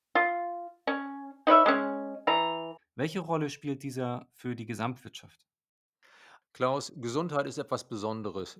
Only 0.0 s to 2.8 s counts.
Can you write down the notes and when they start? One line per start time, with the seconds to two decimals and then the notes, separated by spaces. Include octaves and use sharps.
0.15 F4
0.87 C#4
1.47 D#4 B4 C#5 E5
1.66 G#3 C#4
2.27 E3 A#5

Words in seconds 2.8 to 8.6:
Welche Rolle spielt dieser für die Gesamtwirtschaft? Klaus, Gesundheit ist etwas Besonderes.